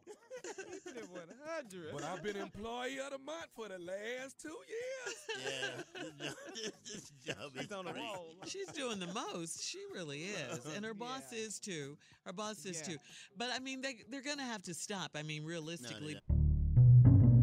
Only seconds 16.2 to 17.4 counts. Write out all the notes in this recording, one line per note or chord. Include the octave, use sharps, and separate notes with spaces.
D1
B2
A1 G2 C4 C#4
A1 B2 A#3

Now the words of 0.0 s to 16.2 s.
Keeping it 100. But I've been employee of the month for the last two years. Yeah. this, this job is She's on a crazy. roll. She's doing the most. She really is. And her boss is too. Her boss is Yeah. too. But I mean, they, they're going to have to stop. I mean, realistically, don't.